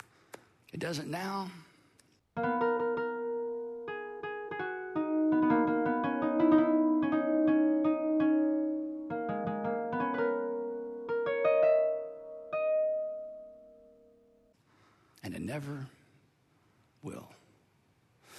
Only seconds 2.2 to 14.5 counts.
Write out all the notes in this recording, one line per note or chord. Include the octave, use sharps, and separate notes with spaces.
A#3
B3
A#4
A#4
A#4
G#4
G#4
G#4
F#4
D#4
B3
B3
A#3
A#3
B3
C#4
D#4
E4
D#4
E4
C#4
D#4
C#4
D#4
C#4
A#3
G#3
G#3
A#3
B3
C#4
A#4 B4
A#4
C#5
D#5
E5
D#5